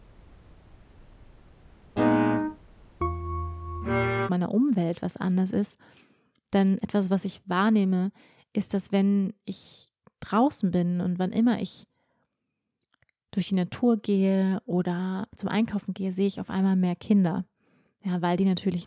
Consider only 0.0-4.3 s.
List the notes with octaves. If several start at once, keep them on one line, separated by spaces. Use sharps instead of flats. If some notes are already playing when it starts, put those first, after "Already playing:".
A#2 G#3 B3 D#4
E2 F4 C#6
A#2 G3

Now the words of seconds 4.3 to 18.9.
meiner Umwelt, was anders ist, dann etwas, was ich wahrnehme, ist, dass wenn ich draußen bin und wann immer ich durch die Natur gehe oder zum Einkaufen gehe, sehe ich auf einmal mehr Kinder. Ja, weil die natürlich